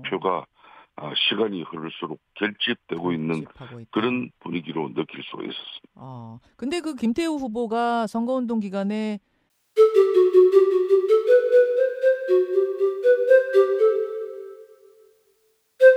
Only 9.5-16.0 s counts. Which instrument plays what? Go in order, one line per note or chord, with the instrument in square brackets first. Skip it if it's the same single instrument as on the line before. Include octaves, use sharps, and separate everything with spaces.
[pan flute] A4
G4
F#4
F#4
G4
F#4
G4
A4
B4
B4
C5
C5
F#4
G4
G4
B4
C5
G4
A4
C5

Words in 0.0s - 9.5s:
표가 아, 시간이 흐를수록 결집되고 있는 집하고 있다. 그런 분위기로 느낄 수가 있었습니다. 어. 근데 그 김태우 후보가 선거운동 기간에